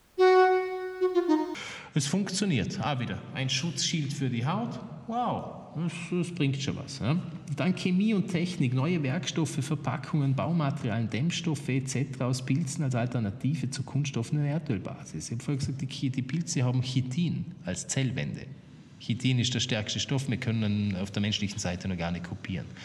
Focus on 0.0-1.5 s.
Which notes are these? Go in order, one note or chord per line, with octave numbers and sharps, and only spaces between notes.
F#4
F#4
F4
D#4